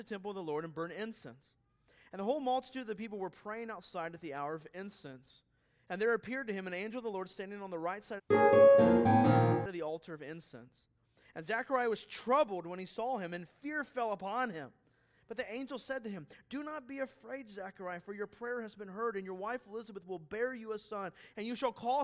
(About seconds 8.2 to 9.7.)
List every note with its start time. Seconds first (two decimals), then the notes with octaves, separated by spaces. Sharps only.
8.30 G#4 A#4 C#5 G#5
8.53 C#5
8.78 E2 F3 A#3
9.05 A2 B3 C#4 G5
9.24 A#2 D#3 F3 A#3